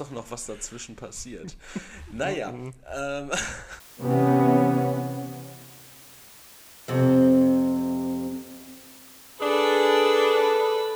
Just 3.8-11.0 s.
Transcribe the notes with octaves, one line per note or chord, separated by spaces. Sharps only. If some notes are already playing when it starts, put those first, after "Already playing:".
C3 E3 B3 C#4
F2 C3
D4 G#4 A4 B4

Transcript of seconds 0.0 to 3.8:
doch noch was dazwischen passiert. Naja, ähm,